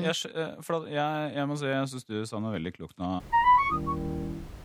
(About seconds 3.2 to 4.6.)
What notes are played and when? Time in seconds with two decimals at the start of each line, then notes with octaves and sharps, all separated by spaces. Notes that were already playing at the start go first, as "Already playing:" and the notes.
3.31 A#5
3.44 B5
3.58 C#6
3.70 D#2 D#3 G3 C#4 E4 D#6
3.87 C#6